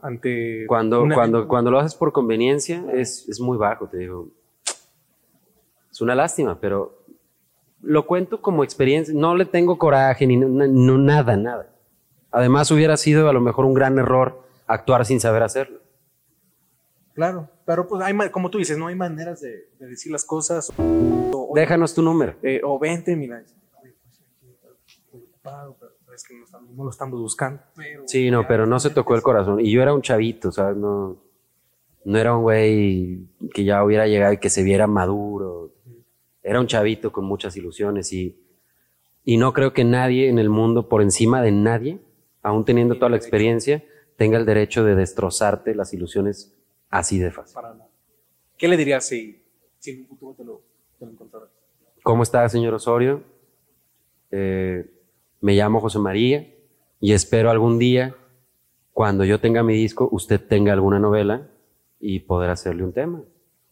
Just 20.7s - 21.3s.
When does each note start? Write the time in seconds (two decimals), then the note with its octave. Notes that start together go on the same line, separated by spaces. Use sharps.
20.78 E2 E4
21.00 B2
21.11 F#4